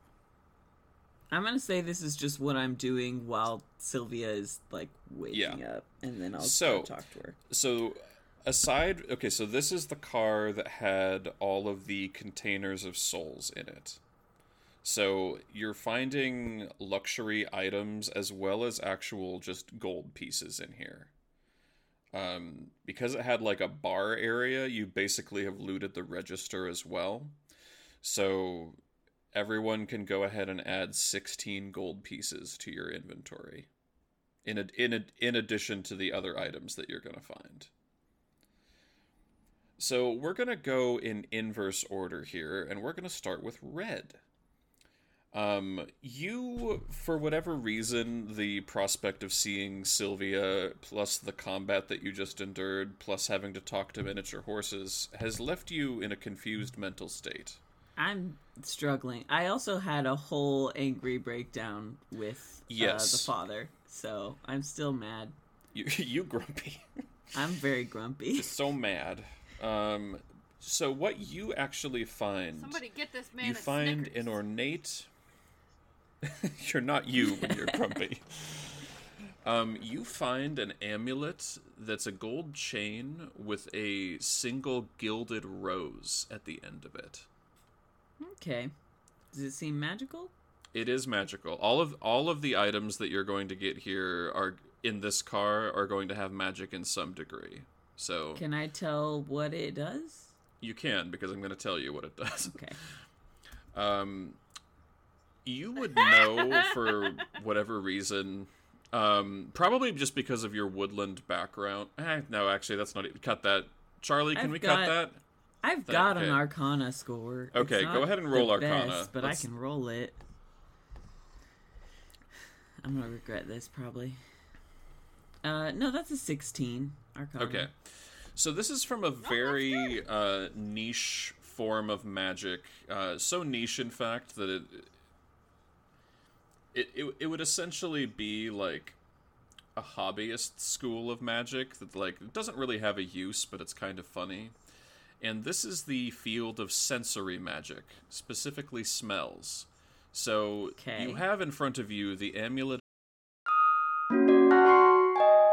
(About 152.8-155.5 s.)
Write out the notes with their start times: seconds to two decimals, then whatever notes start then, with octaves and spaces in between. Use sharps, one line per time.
153.46 D#6 F6
154.10 A#3 C#4 F#4
154.28 F#4 D5
154.51 F#5 A5 C#6 F6 F#6 A#6
154.65 F#4 C6 C#6 C7
155.16 D#5 G5 G#5